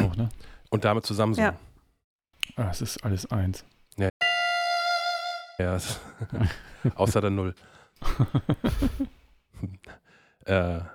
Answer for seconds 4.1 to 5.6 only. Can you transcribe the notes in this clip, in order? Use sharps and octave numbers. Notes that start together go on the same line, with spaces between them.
F5 B6 F7